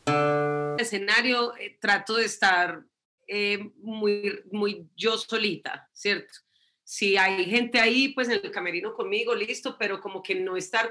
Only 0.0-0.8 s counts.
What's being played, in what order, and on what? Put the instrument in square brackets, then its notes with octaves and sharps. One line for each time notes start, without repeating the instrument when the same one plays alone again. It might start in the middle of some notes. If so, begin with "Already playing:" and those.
[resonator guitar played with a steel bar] D3